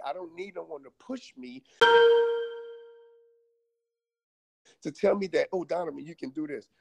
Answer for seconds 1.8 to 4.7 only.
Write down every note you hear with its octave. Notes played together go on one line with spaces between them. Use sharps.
A#4 A#5 G6 G7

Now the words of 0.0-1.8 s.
I don't need no one to push me